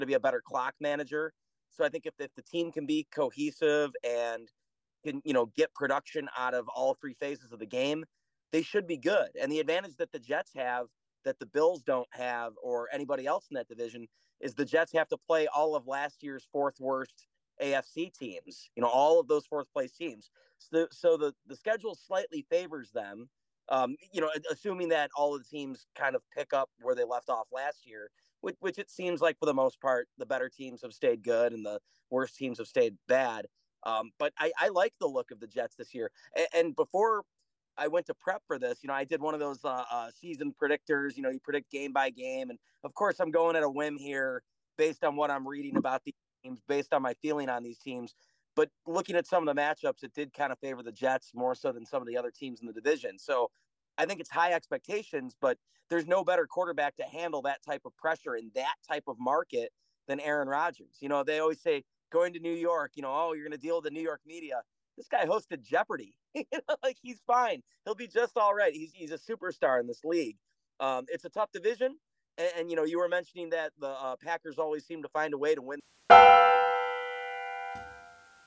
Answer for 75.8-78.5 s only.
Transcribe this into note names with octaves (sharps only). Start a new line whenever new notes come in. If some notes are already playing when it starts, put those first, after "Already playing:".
B4 F5 G5 A5 E6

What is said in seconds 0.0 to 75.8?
to be a better clock manager. So I think if, if the team can be cohesive and can you know get production out of all three phases of the game, they should be good. And the advantage that the Jets have that the Bills don't have or anybody else in that division is the Jets have to play all of last year's fourth worst AFC teams, you know, all of those fourth place teams. So, so the, the schedule slightly favors them, um, you know, assuming that all of the teams kind of pick up where they left off last year, which, which it seems like for the most part, the better teams have stayed good and the worst teams have stayed bad. Um, but I, I like the look of the Jets this year. And, and before I went to prep for this, you know, I did one of those uh, uh, season predictors. You know, you predict game by game, and of course, I'm going at a whim here based on what I'm reading about these teams, based on my feeling on these teams. But looking at some of the matchups, it did kind of favor the Jets more so than some of the other teams in the division. So I think it's high expectations, but there's no better quarterback to handle that type of pressure in that type of market than Aaron Rodgers. You know, they always say going to New York, you know, oh, you're going to deal with the New York media. This guy hosted Jeopardy. like he's fine. He'll be just all right. He's he's a superstar in this league. Um, it's a tough division, and, and, you know you were mentioning that the uh, Packers always seem to find a way to win